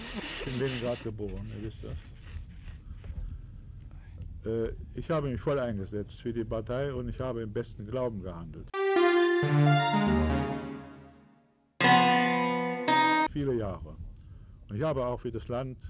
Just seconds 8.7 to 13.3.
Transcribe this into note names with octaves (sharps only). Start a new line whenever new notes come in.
G4
F4
A6
D3
F5
A#5
G#3
D#2
C#3
F3 B3
D#4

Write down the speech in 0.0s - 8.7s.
Ich bin in Leningrad geboren, ihr wisst das. Äh, ich habe mich voll eingesetzt für die Partei und ich habe im besten Glauben gehandelt,